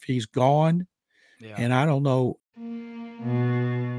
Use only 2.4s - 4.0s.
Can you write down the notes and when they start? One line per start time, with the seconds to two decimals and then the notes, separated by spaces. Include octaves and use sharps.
2.58 A#3
3.22 B2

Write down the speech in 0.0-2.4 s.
he's gone. Yeah. And I don't know